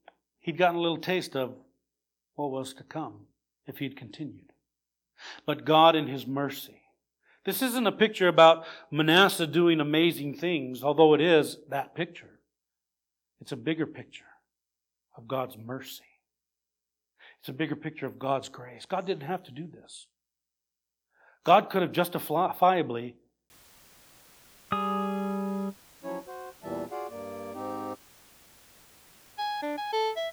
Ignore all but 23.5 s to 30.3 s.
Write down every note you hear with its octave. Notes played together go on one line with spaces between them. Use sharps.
G3 G#4 D#6
F3 F#3 C#4 E4 C#5
F#4 C5
E2 A#2 E3 G3 E5 A5
F4 F#4 G#4 D5 F5 F#5
G2 A#3 D5
G#2 C4 D#4 G4
G#5
D4
G#5
A4
E5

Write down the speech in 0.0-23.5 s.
He'd gotten a little taste of what was to come if he'd continued. But God, in his mercy, this isn't a picture about Manasseh doing amazing things, although it is that picture. It's a bigger picture of God's mercy. It's a bigger picture of God's grace. God didn't have to do this. God could have justifiably